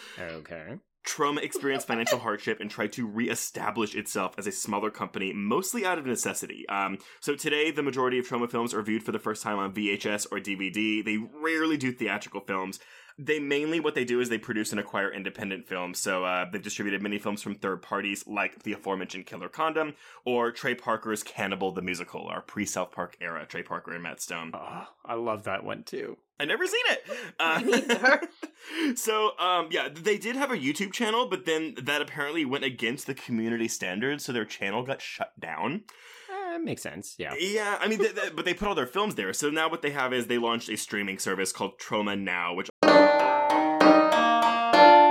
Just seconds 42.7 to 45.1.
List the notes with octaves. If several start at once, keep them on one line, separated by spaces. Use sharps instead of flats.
D#4
D#3 D4
C3
D#3
G3 D#4
A#3
A#3
D4 F4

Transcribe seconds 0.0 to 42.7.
Okay. Troma experienced financial hardship and tried to reestablish itself as a smaller company, mostly out of necessity. Um, so today, the majority of Troma films are viewed for the first time on VHS or DVD. They rarely do theatrical films. They mainly, what they do is they produce and acquire independent films. So uh, they've distributed many films from third parties, like the aforementioned Killer Condom or Trey Parker's Cannibal the Musical, our pre South Park era, Trey Parker and Matt Stone. Oh, I love that one too. I never seen it. Uh, neither. so, um, yeah, they did have a YouTube channel, but then that apparently went against the community standards, so their channel got shut down. Uh, makes sense. Yeah. Yeah, I mean, th- th- but they put all their films there. So now what they have is they launched a streaming service called Troma Now, which